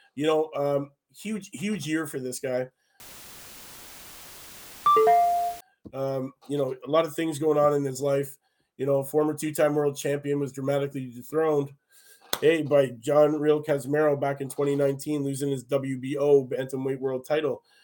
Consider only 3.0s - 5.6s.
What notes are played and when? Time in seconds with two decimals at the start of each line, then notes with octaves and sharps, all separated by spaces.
4.86 D6
4.96 A4
5.07 F5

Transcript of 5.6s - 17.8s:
Um, you know, a lot of things going on in his life. You know, former two-time world champion was dramatically dethroned. Hey, by John Riel Casimero back in 2019, losing his WBO bantamweight world title.